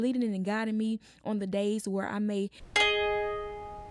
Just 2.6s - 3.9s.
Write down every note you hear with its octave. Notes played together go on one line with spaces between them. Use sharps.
G#4 D#5